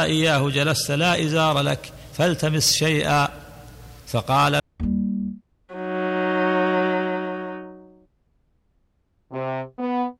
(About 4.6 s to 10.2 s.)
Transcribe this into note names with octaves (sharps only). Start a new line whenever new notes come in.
D#2 G3
F#3 D#4
C3
B3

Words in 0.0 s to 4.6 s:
إياه جلست لا إزار لك فالتمس شيئا فقال